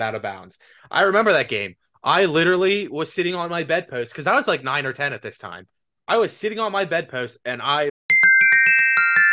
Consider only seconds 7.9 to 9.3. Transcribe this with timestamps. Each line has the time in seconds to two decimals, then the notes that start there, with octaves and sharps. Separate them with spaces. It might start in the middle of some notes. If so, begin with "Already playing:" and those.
8.10 C7
8.23 G6
8.41 D7
8.52 A#6
8.66 E7
8.79 A#6
8.97 F6
9.16 A6